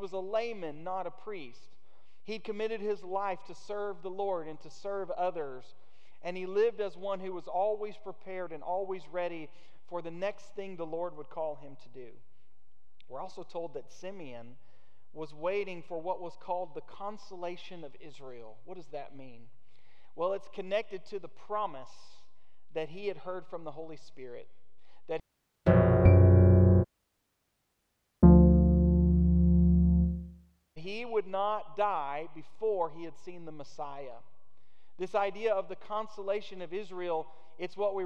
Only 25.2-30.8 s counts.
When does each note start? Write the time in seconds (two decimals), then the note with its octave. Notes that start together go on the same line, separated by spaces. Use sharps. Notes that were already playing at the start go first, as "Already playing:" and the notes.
25.66 A#1 F#2 B2
26.05 F#2 D7
28.23 D2 F3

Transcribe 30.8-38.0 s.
he would not die before he had seen the Messiah. This idea of the consolation of Israel, it's what we